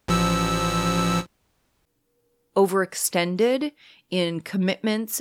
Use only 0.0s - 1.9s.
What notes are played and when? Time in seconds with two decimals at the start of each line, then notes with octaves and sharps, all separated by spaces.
0.08 A1 F3 E6